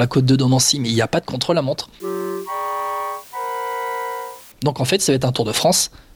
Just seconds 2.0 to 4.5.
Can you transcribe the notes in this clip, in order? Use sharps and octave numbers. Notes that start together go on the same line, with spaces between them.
F#3 F4 G4
G#4 D5 G5 A#5 B5 C#6
A#4 C5 F#5 A#5 B5